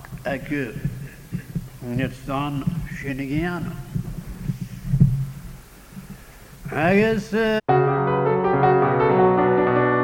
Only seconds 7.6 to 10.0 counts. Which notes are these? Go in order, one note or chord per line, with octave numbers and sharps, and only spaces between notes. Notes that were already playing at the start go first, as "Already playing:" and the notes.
C#3 F#4
G4
F#3
B4
F#3 A4
G4
C#3
F#4
B2 G4
A4
F#3
F#4
B2 D4
D4
B2
D4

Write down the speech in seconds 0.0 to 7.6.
à Dieu. Netson Shinigiana. Hages